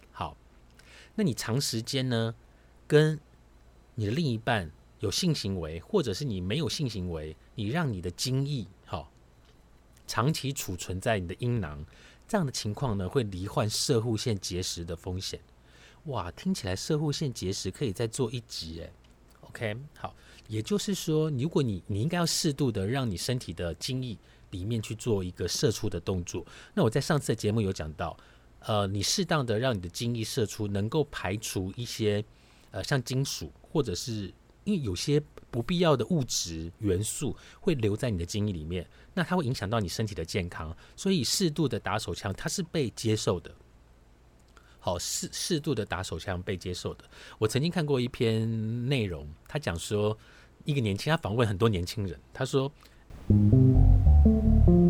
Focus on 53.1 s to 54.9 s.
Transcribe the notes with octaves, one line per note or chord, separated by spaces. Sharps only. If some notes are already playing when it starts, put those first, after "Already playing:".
G#2
C3
F#1
D2
A3
D1
F3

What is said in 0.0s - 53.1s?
好，那你长时间呢跟你的另一半有性行为，或者是你没有性行为，你让你的精液好长期储存在你的阴囊，这样的情况呢，会罹患射护腺结石的风险。哇，听起来射护腺结石可以再做一集诶。OK，好。也就是说，如果你你应该要适度的让你身体的精液里面去做一个射出的动作。那我在上次的节目有讲到，呃，你适当的让你的精液射出，能够排除一些呃像金属或者是因为有些不必要的物质元素会留在你的精液里面，那它会影响到你身体的健康。所以适度的打手枪它是被接受的。好，适适度的打手枪被接受的。我曾经看过一篇内容，他讲说。一个年轻，他访问很多年轻人，他说